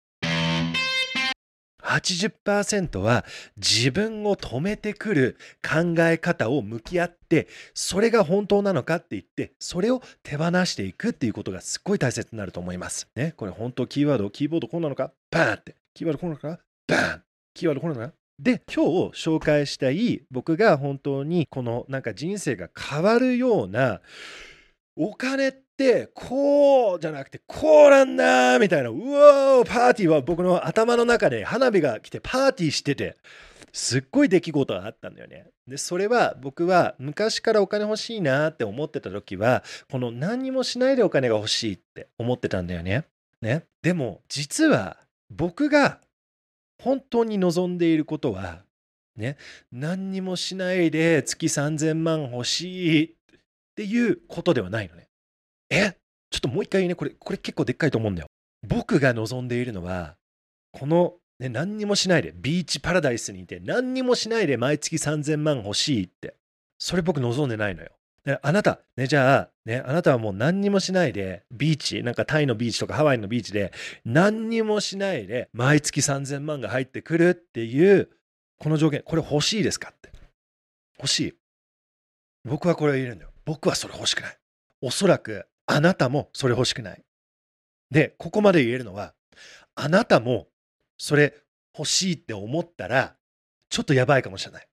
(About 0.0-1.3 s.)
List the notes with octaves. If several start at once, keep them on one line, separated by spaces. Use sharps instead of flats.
E2
C5
C4